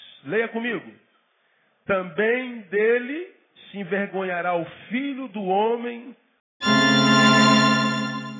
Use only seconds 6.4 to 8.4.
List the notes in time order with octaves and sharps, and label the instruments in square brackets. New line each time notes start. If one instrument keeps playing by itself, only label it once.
[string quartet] C#3 A3 C4 C6 F6 A6